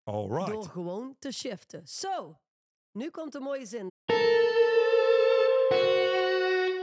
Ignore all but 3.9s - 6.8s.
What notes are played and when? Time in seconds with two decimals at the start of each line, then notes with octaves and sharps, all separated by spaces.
4.10 A4 A#4
4.68 C5
5.71 F#4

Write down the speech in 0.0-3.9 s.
Door gewoon te shiften. Zo, nu komt een mooie zin.